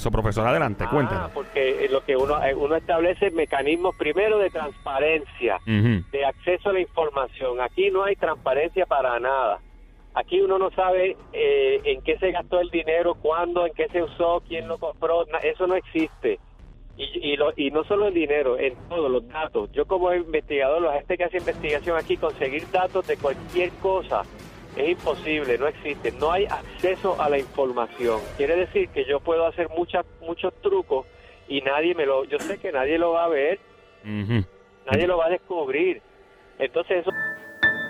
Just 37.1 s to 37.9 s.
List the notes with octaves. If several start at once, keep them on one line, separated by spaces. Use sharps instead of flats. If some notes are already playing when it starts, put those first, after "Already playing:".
Already playing: A6
A6